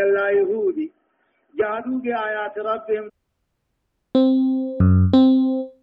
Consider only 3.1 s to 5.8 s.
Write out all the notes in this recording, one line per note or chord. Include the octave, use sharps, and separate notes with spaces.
C4
F#2
C4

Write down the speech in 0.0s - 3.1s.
الله يهودي جادوا بآيات ربهم